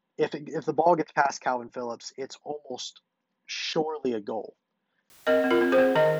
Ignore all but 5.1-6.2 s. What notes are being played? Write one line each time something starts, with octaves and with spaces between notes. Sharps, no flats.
C4 A#4 D#5
C4
F4 A#4
C4
G#4 C5
C4
D#3 A#4 D#5